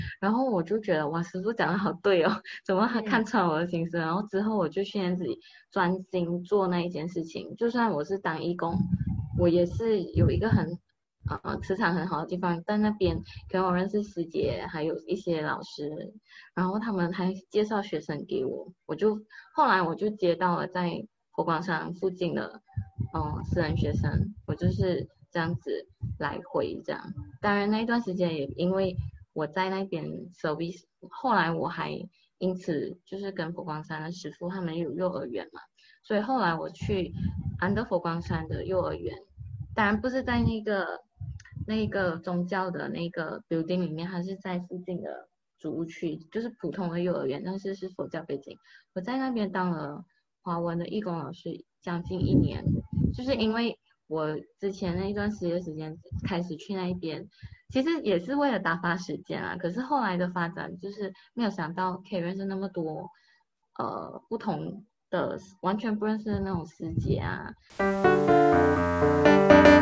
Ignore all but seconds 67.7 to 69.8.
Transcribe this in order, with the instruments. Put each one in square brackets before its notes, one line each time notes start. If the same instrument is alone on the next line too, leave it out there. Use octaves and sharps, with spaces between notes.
[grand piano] G3 G4
D3 F#4
D3 F4
F2
F2
D3
G3 D4
F2 D4
D4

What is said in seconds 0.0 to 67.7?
然后我就觉得，哇，师傅讲的好对哦，怎么还看穿我的心思？然后之后我就训练自己专心做那一件事情，就算我是当义工，我也是有一个很。啊，磁场很好的地方，在那边可能我认识师姐，还有一些老师，然后他们还介绍学生给我，我就后来我就接到了在佛光山附近的，嗯，私人学生，我就是这样子来回这样。当然那一段时间也因为 我在那边 service，后来我还 因此就是跟佛光山的师傅他们有幼儿园嘛，所以后来我去安德佛光山的幼儿园，当然不是在那个。那个宗教的那个 building 里面，它是在附近的主屋区，就是普通的幼儿园，但是是佛教背景。我在那边当了华文的义工老师将近一年，就是因为我之前那一段时间时间开始去那边，其实也是为了打发时间啊。可是后来的发展就是没有想到可以认识那么多呃不同的完全不认识的那种师姐啊，